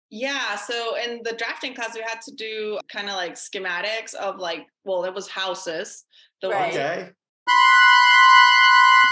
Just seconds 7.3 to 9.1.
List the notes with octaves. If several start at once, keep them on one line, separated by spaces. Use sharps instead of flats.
B5 C6 F#6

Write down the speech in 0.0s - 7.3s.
yeah. So in the drafting class, we had to do kind of like schematics of like, well, it was houses. The Right. ones Okay.